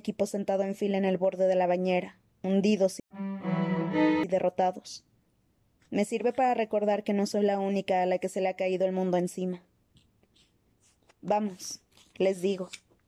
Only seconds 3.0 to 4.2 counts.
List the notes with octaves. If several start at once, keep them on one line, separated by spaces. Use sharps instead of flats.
G3
E3 F#3 G3 E4 B4
D#4 A4 B4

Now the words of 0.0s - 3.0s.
equipo sentado en fila en el borde de la bañera, hundidos